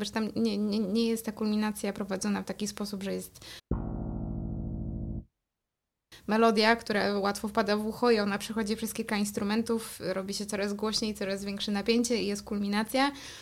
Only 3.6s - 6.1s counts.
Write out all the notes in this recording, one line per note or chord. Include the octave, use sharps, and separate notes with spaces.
E1 A1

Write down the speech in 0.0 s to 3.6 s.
że tam nie, nie, nie jest ta kulminacja prowadzona w taki sposób, że jest